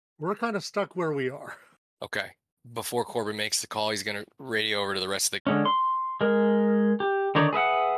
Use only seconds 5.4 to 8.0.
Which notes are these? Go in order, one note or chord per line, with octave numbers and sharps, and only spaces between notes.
D3 G#3 C#4
C6
G#3 A#4
G4
D3 D#3 D#4 C#5 D5
G#4 B4 E5 F#5